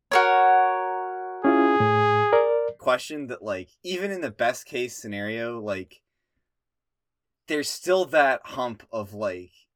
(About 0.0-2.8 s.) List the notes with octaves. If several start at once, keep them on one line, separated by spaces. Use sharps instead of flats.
F#4 A#4 C#5
C#4 E4 F4 G#4
A2
A#4 D5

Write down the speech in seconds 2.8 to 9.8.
question that like even in the best case scenario, like there's still that hump of like